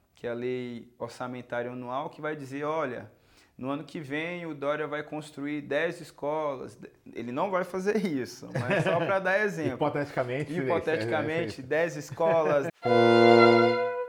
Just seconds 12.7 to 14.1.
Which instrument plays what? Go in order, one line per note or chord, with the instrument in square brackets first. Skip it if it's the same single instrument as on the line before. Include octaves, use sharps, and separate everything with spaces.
[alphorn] A#2 [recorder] B4 [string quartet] F5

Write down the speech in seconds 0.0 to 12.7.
que é a lei orçamentária anual, que vai dizer, olha, no ano que vem o Dória vai construir 10 escolas. Ele não vai fazer isso, mas só para dar exemplo. Hipoteticamente. Hipoteticamente, 10 escolas,